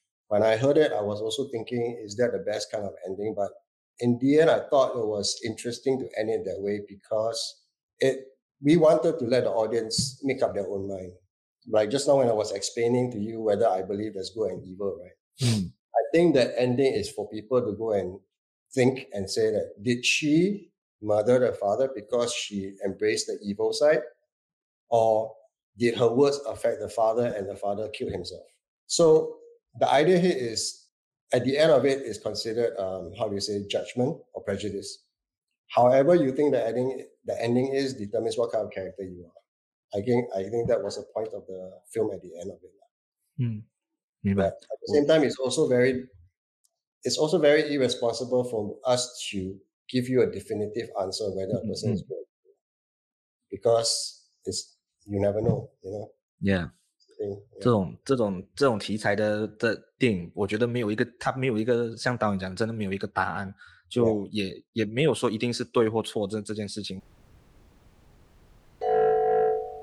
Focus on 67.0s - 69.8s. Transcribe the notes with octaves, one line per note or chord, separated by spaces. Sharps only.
A4 B4 D5 F5 F#5